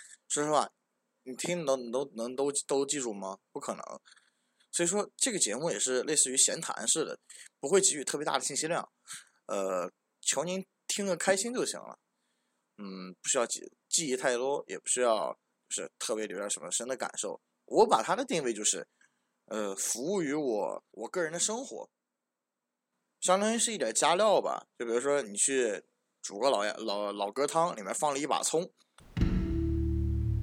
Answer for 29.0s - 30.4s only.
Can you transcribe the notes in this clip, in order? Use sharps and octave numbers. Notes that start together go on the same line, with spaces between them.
D1 E4